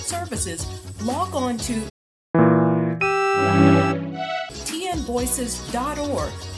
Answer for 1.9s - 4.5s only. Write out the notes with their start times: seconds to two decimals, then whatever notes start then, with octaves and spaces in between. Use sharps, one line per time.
2.34 A#2 E3
3.01 G4 E6 D#7
3.33 G2 E3 C#4
4.10 E5 F#5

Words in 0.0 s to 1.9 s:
services, log on to